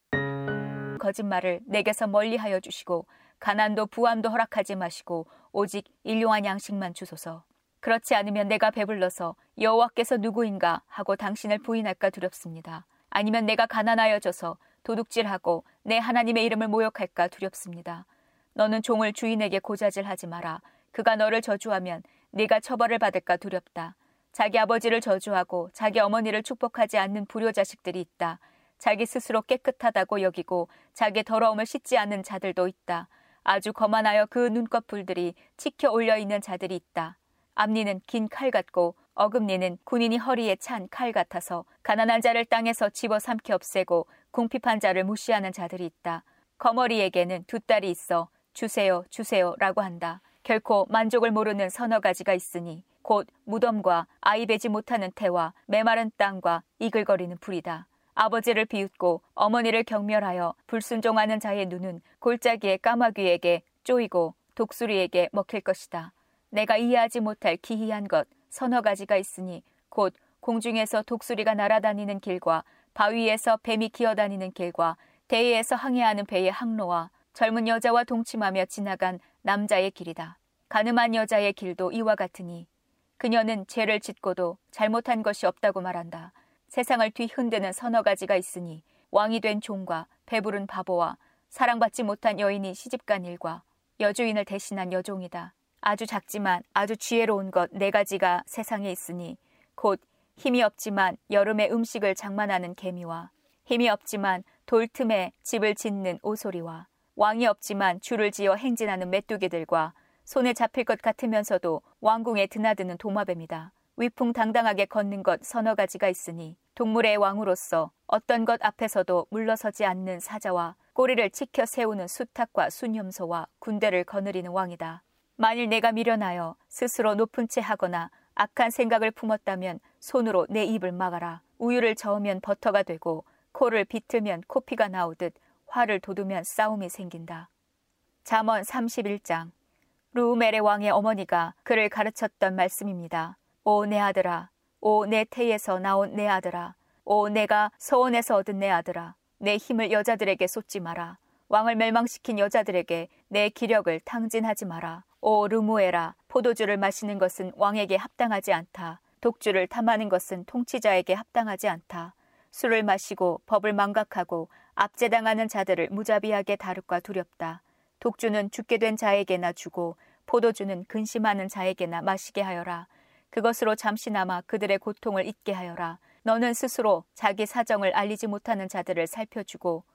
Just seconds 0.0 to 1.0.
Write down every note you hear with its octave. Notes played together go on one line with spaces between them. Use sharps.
C#3 A#6
G#3 F#6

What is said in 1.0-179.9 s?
거짓말을 내게서 멀리하여 주시고 가난도 부함도 허락하지 마시고 오직 일용한 양식만 주소서. 그렇지 않으면 내가 배불러서 여호와께서 누구인가 하고 당신을 부인할까 두렵습니다. 아니면 내가 가난하여져서 도둑질하고 내 하나님의 이름을 모욕할까 두렵습니다. 너는 종을 주인에게 고자질하지 마라. 그가 너를 저주하면 네가 처벌을 받을까 두렵다. 자기 아버지를 저주하고 자기 어머니를 축복하지 않는 불효 자식들이 있다. 자기 스스로 깨끗하다고 여기고 자기 더러움을 씻지 않는 자들도 있다. 아주 거만하여 그 눈꺼풀들이 치켜 올려 있는 자들이 있다. 앞니는 긴칼 같고 어금니는 군인이 허리에 찬칼 같아서 가난한 자를 땅에서 집어 삼켜 없애고 궁핍한 자를 무시하는 자들이 있다. 거머리에게는 두 딸이 있어 주세요, 주세요라고 한다. 결코 만족을 모르는 서너 가지가 있으니 곧 무덤과 아이 베지 못하는 태와 메마른 땅과 이글거리는 불이다. 아버지를 비웃고 어머니를 경멸하여 불순종하는 자의 눈은 골짜기의 까마귀에게 쪼이고 독수리에게 먹힐 것이다. 내가 이해하지 못할 기이한 것 서너 가지가 있으니 곧 공중에서 독수리가 날아다니는 길과 바위에서 뱀이 기어다니는 길과 대해에서 항해하는 배의 항로와 젊은 여자와 동침하며 지나간 남자의 길이다. 가늠한 여자의 길도 이와 같으니 그녀는 죄를 짓고도 잘못한 것이 없다고 말한다. 세상을 뒤흔드는 서너 가지가 있으니 왕이 된 종과 배부른 바보와 사랑받지 못한 여인이 시집간 일과 여주인을 대신한 여종이다. 아주 작지만 아주 지혜로운 것네 가지가 세상에 있으니 곧 힘이 없지만 여름에 음식을 장만하는 개미와 힘이 없지만 돌 틈에 집을 짓는 오소리와 왕이 없지만 줄을 지어 행진하는 메뚜기들과 손에 잡힐 것 같으면서도 왕궁에 드나드는 도마뱀이다. 위풍당당하게 걷는 것 서너 가지가 있으니 동물의 왕으로서 어떤 것 앞에서도 물러서지 않는 사자와 꼬리를 치켜 세우는 수탉과 순염소와 군대를 거느리는 왕이다. 만일 내가 미련하여 스스로 높은 채 하거나 악한 생각을 품었다면 손으로 내 입을 막아라. 우유를 저으면 버터가 되고 코를 비틀면 코피가 나오듯 화를 돋우면 싸움이 생긴다. 잠언 31장 루우멜의 왕의 어머니가 그를 가르쳤던 말씀입니다. 오내 아들아 오내 태에서 나온 내 아들아 오 내가 서원에서 얻은 내 아들아 내 힘을 여자들에게 쏟지 마라 왕을 멸망시킨 여자들에게 내 기력을 탕진하지 마라 오 르무에라 포도주를 마시는 것은 왕에게 합당하지 않다. 독주를 탐하는 것은 통치자에게 합당하지 않다. 술을 마시고 법을 망각하고 압제당하는 자들을 무자비하게 다룰까 두렵다. 독주는 죽게 된 자에게나 주고 포도주는 근심하는 자에게나 마시게 하여라. 그것으로 잠시나마 그들의 고통을 잊게 하여라. 너는 스스로 자기 사정을 알리지 못하는 자들을 살펴주고